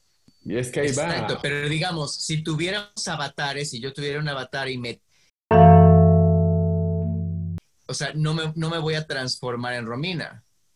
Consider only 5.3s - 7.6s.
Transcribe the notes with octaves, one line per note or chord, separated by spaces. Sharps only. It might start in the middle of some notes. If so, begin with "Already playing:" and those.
F#2 E3 A3 F5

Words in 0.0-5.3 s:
Y es que ahí Exacto, va. pero digamos, si tuviéramos avatares, si yo tuviera un avatar y me,